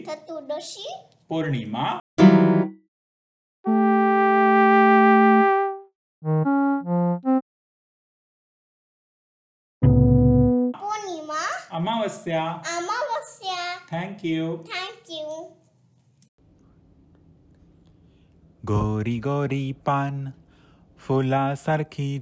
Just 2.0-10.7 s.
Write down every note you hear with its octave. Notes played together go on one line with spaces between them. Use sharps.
D#3 E3 F#3 G3 E4 F4
A3 G4
D#3
C#4
F3
C4
C2 A2 C#3 B3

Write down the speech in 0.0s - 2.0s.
चतुर्दशी पौर्णिमा